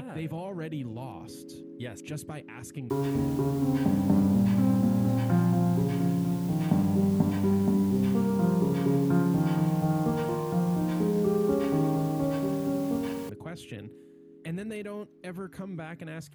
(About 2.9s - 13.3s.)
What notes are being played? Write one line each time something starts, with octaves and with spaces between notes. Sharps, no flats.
C#3
D#2
C#3
C4
G2
G2
A#2
C4
A#2
C4
F3
F3
C#3
F3
F3
D#3
G2
G3
G2
G3
G2
C3
A#3
F3
C#3
C#3
F3
D#3
D#3
D#3
A#3
F4
F3
D#4
G#3
G4
C#4
D#3
D#3
C#4
G3
C#4
A#3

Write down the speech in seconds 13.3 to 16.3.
the question. And then they don't ever come back and ask